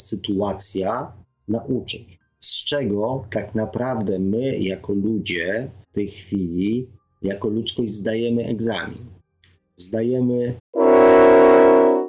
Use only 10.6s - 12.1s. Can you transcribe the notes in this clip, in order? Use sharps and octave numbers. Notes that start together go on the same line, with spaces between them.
C4 D4 E4 F#4 A#4 C#5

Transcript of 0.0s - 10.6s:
sytuacja nauczyć. Z czego tak naprawdę my, jako ludzie, w tej chwili, jako ludzkość, zdajemy egzamin. Zdajemy